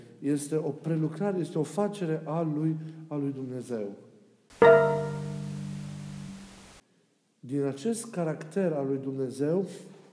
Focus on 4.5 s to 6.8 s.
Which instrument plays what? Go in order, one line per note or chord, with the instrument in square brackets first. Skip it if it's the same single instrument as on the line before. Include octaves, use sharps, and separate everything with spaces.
[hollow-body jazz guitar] G2 D3 A#5 [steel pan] A#4 E5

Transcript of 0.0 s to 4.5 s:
este o prelucrare, este o facere a lui, a lui Dumnezeu.